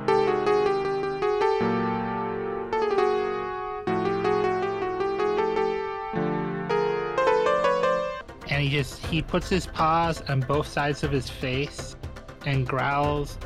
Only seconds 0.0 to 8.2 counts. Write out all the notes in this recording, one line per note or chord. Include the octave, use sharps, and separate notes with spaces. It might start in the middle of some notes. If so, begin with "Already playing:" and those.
Already playing: C3 D#3 G#3
G4 A4
F#4 G#4
F#4 G#4
G4
G4
G4
F#4 G#4
G4 A4
A#2 F#3 A#3
A4
G#4
G4
F#4 G#4
A2 F3 A3 F#4
G4
F#4 G#4
F#4
G4
F#4
G4
F#4 G#4
G4 A4
G4 A4
D3 F3 A3
G#4 A#4
C5
A4 B4
C5 D5
B4 C#5
C5 D5